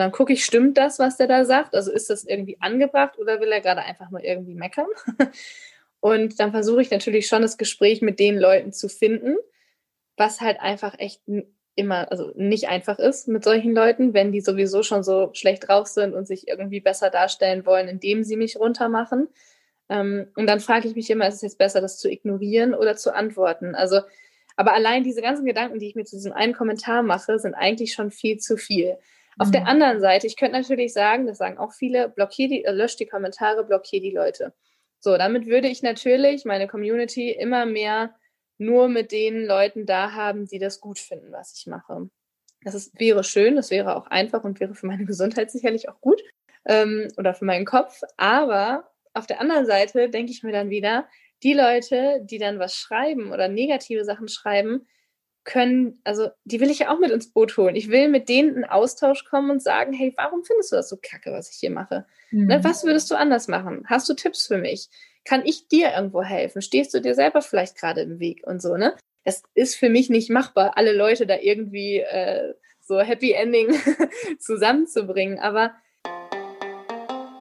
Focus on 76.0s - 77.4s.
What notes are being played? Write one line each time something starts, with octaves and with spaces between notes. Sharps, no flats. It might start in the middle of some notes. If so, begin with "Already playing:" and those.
F3
G3
G3
A#3
C4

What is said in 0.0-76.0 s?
dann gucke ich, stimmt das, was der da sagt? Also ist das irgendwie angebracht oder will er gerade einfach nur irgendwie meckern? Und dann versuche ich natürlich schon das Gespräch mit den Leuten zu finden was halt einfach echt immer, also nicht einfach ist mit solchen Leuten, wenn die sowieso schon so schlecht drauf sind und sich irgendwie besser darstellen wollen, indem sie mich runtermachen. Ähm, und dann frage ich mich immer, ist es jetzt besser, das zu ignorieren oder zu antworten? Also, aber allein diese ganzen Gedanken, die ich mir zu diesem einen Kommentar mache, sind eigentlich schon viel zu viel. Auf der mhm. anderen Seite, ich könnte natürlich sagen, das sagen auch viele, blockier die, äh, lösch die Kommentare, blockier die Leute. So, damit würde ich natürlich meine Community immer mehr nur mit den Leuten da haben, die das gut finden, was ich mache. Das ist, wäre schön, das wäre auch einfach und wäre für meine Gesundheit sicherlich auch gut ähm, oder für meinen Kopf. Aber auf der anderen Seite denke ich mir dann wieder, die Leute, die dann was schreiben oder negative Sachen schreiben, können, also die will ich ja auch mit ins Boot holen. Ich will mit denen in Austausch kommen und sagen, hey, warum findest du das so kacke, was ich hier mache? Mhm. Ne, was würdest du anders machen? Hast du Tipps für mich? Kann ich dir irgendwo helfen? Stehst du dir selber vielleicht gerade im Weg und so, ne? Das ist für mich nicht machbar, alle Leute da irgendwie äh, so Happy Ending zusammenzubringen. Aber